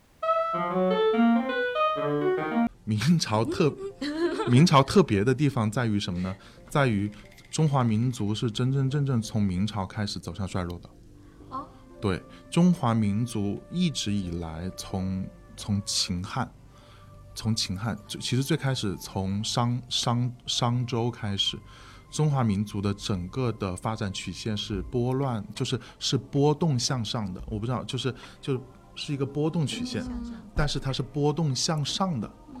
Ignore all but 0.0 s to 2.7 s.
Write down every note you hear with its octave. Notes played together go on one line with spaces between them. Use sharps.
E5
F3
F#3
A4
A#3
C4
B4
D#5
D3
F#4
D#3
A#3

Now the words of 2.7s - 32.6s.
明朝特，明朝特别的地方在于什么呢？在于中华民族是真真正正从明朝开始走向衰落的。对中华民族一直以来，从从秦汉，从秦汉，就其实最开始从商商商周开始，中华民族的整个的发展曲线是波乱，就是是波动向上的。我不知道，就是就是一个波动曲线，但是它是波动向上的，